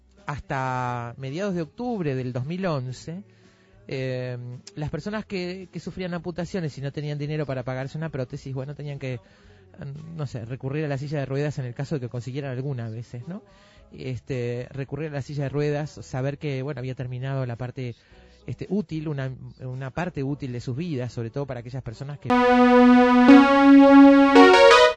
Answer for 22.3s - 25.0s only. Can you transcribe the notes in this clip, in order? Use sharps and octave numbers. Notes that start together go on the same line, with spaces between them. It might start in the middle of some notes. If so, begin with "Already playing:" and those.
Already playing: B3
C#4
F#4 A#4
A#4 C#5
B4 D#5